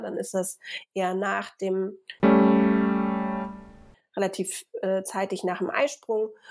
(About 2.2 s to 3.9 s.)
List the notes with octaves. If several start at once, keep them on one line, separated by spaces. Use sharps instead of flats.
G3 A3 C#4